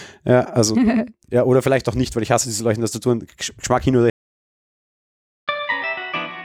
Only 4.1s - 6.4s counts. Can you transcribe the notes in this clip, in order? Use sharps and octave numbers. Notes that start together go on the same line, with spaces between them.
D5
C#4 B4 A#5 B5
G4 E5
F#4
F3 B3 D4 E4 D5
F#4